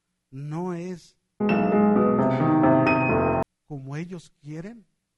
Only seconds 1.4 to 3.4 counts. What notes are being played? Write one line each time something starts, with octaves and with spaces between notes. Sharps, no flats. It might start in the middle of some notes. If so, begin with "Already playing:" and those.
Already playing: B2 G#3
B1 E7
G#3
B2
C3
D#3
C3
C3 D#7
F1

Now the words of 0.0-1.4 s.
no es